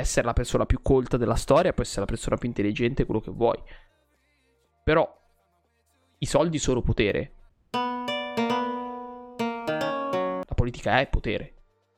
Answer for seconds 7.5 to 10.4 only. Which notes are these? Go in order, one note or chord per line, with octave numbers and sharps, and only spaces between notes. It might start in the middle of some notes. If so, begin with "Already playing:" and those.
B3
D5
A#3
B3
A#3
D#3
C#4
F#3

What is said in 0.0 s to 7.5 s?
essere la persona più colta della storia, puoi essere la persona più intelligente, quello che vuoi. Però i soldi sono potere.